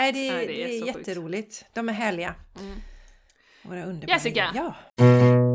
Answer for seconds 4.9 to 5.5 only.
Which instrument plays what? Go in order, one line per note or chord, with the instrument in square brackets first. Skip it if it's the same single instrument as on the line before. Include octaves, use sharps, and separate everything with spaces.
[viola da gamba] B2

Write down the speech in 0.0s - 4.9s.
Nej, det, det är, så sjukt. jätteroligt. De är härliga. Mm. Våra underbara Jessica. Ja.